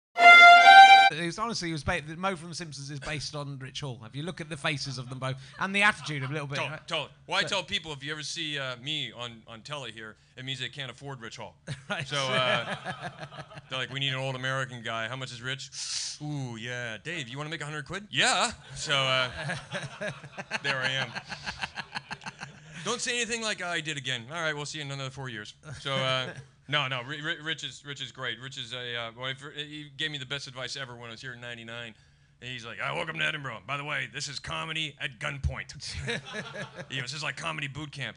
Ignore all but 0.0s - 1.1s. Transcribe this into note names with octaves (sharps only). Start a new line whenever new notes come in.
F5
G5